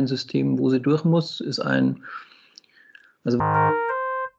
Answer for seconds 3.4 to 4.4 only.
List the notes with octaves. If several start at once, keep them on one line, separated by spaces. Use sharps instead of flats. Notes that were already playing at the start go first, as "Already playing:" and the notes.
Already playing: G#2 D#3
A#4
C5